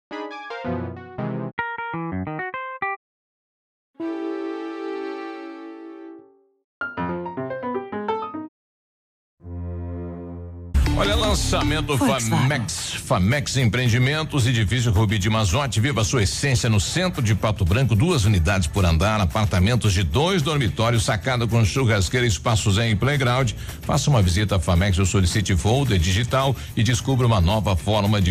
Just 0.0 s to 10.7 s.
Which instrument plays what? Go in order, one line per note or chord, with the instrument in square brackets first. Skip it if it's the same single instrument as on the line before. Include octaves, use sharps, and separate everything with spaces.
[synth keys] D4 D#4 G#4 B5
G#5 D6 G#6
A#4 C5 F5
F#2 B2 E3 F3 B3
F#4
C3 D#3 E3 G#3
[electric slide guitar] A#4
A#4
E3
F#2
D#3
F#4
C5
G4
[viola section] C#4 G4 A4 [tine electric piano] E4
[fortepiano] F6
F2
F3
A#5
C3
C5
B3
G4
G#3
A4
D#6
D#4
[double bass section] F2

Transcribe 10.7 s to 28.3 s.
Olha, lançamento Famex, Famex Empreendimentos, edifício Rubi de Mazote, viva a sua essência no centro de Pato Branco, duas unidades por andar, apartamentos de dois dormitórios, sacada com churrasqueira, espaços em playground. Faça uma visita à Famex ou solicite folder digital e descubra uma nova forma de